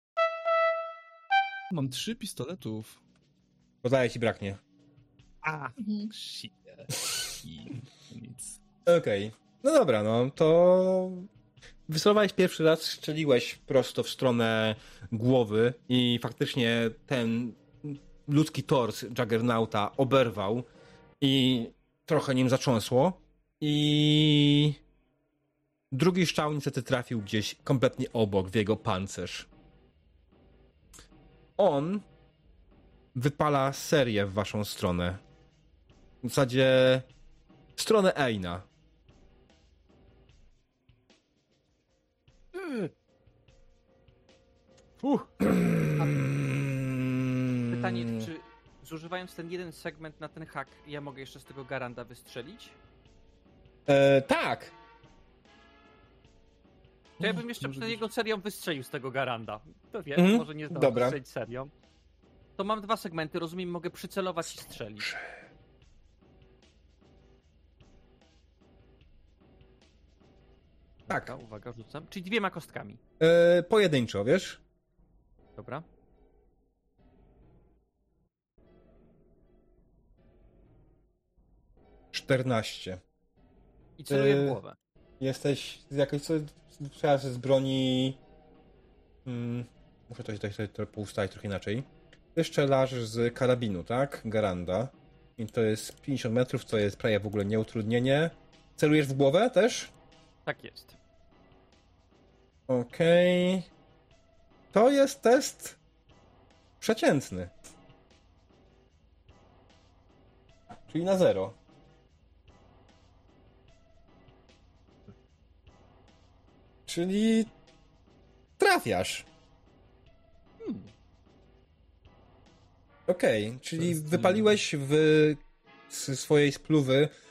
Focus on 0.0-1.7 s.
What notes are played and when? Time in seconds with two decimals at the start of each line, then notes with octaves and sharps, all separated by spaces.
0.18 E5
0.46 E5
1.31 G5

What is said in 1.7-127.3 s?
mam trzy pistoletów. Podaję ci braknie. A, mhm. shit. Nic. Okej. Okay. No dobra, no to Wycelowałeś pierwszy raz, strzeliłeś prosto w stronę głowy i faktycznie ten ludzki tors Juggernauta oberwał i trochę nim zacząsło i drugi szczał niestety trafił gdzieś kompletnie obok, w jego pancerz. On wypala serię w waszą stronę. W zasadzie w stronę Eina. Fuh. Pytanie, czy zużywając ten jeden segment na ten hak, ja mogę jeszcze z tego garanda wystrzelić? E, tak. To ja bym jeszcze przed jego serią wystrzelił z tego garanda. To wiem, mm, może nie zdążę wystrzelić serią. To mam dwa segmenty, rozumiem, mogę przycelować i strzelić. Tak. Uwaga, uwaga, rzucam. Czyli dwiema kostkami. E, pojedynczo, wiesz? Dobra. 14. I celuję w głowę. Jesteś jakoś co strzelasz z broni. Hmm, muszę to tutaj, tutaj poustawić trochę inaczej. Ty strzelasz z karabinu, tak? Garanda. I to jest 50 metrów, co jest prawie w ogóle nieutrudnienie. Celujesz w głowę też? Tak jest. Okej. Okay. To jest test przeciętny. Czyli na zero. Czyli trafiasz. Hmm. Okej, okay, czyli wypaliłeś w swojej spluwy